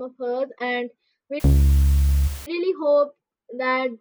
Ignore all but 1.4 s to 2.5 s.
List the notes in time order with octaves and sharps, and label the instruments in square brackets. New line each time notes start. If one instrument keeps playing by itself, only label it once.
[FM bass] C#2